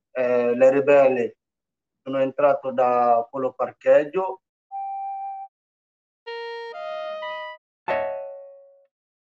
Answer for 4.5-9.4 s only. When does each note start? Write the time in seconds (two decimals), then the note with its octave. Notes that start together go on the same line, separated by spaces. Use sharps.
4.72 G5
6.27 A#4
6.74 D#5 F5
7.22 B5
7.88 C#5 D#5 E5 F#5 A5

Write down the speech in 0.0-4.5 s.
eh, le ribelli sono entrato da quello parcheggio,